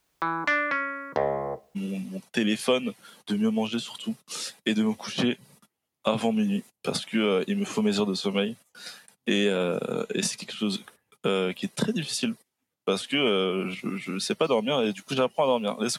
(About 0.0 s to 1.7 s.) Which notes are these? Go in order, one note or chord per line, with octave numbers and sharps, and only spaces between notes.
E3
D4
C#4
C#2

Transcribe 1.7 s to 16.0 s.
mon, téléphone de mieux manger surtout et de me coucher avant minuit parce que il me faut mes heures de sommeil. Et, c'est quelque chose qui est très difficile parce que euh, je, je sais pas dormir et du coup j'apprends à dormir let's